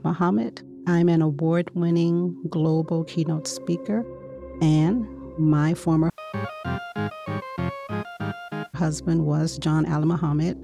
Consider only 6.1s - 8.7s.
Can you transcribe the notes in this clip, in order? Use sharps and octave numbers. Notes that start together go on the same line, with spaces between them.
D#5
G#2 G3 C#5
F5
D#5
F2 C3 G3 F5
G#2 D#3 G#3 F5
D#5
G#2 D#3 G3 C#5
C5
F2 C3 F3 C#5
G#2 F3 G#3 D#5
F5
G#2 D#3 G3 F5
D#3 G#3 F5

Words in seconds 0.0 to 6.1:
Muhammad. I'm an award winning global keynote speaker, and my former